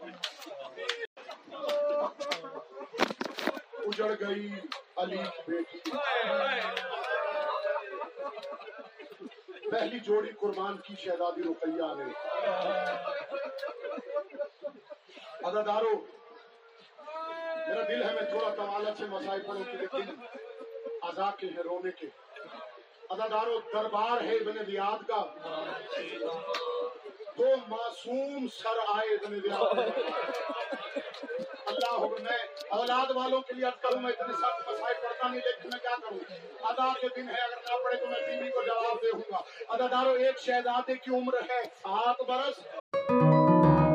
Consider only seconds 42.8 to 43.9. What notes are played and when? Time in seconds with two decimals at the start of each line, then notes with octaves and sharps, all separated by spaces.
42.93 C#5
43.09 B3
43.20 D#3
43.32 B5
43.47 F3
43.63 D2
43.77 D#4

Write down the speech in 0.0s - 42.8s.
اجڑ گئی علی کی بیٹی۔ پہلی جوڑی قربان کی شہزادی رقیہ نے۔ ادادارو میرا دل ہے، میں تھوڑا طوالت سے مسائل پڑھوں کہ لیکن ادا کے ہیں رونے کے۔ ادادارو دربار ہے ابن ریاض کا۔ دو معصوم سر آئے ابن ریاض اللہ میں اولاد والوں کے لیے اب کروں، میں اتنے سخت مسائل پڑھتا نہیں، لیکن میں کیا کروں؟ ادا کے دن ہے، اگر نہ پڑے تو میں ٹی وی کو جواب دے ہوں گا۔ ادادارو ایک شہزادے کی عمر ہے سات برس،